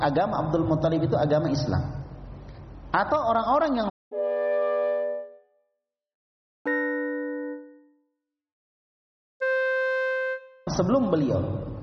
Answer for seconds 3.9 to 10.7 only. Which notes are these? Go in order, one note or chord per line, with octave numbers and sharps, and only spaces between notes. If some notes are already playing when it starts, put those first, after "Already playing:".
B3 G#4 D5
D4 B4 A#6
C5